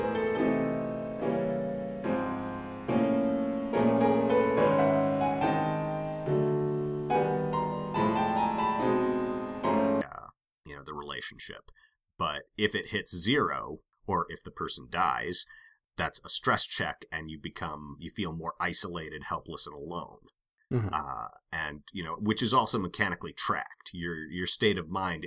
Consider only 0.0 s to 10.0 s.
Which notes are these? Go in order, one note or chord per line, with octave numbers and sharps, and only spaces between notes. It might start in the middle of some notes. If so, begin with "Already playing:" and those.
Already playing: A2 E3 G#3 B3 G#4 A#4 C5
A4
C3 E3 A3 C4 D#4 A4
C#3 E3 G3 A#3 C#4
G#2 F3 G#3 C4
A2 F3 A#3 C#4
A#2 F3 A3 C#4 G#4 A#4
G#4 A#4
A4 B4
G#2 D#3 G#3 C#4 B4 C#5
E5 F#5
F#5 G#5
D#3 G#3 C4 D#4 G5 A5
D3 F#3 A3
D#3 G3 B3 F#5 G#5
A#5 C6
A2 F3 G#3 A5 B5
G5 A5
G#5 A#5
A5 B5
B2 G#3 C4 D#4
G#2 F3 A3 C#4 A#5 C6